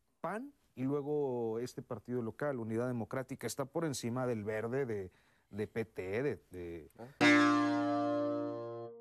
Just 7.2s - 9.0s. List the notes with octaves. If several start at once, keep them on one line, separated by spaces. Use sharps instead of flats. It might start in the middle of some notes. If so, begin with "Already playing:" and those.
A#2 D4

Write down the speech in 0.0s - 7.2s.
PAN y luego este partido local, Unidad Democrática, está por encima del verde de, de PT, de, de,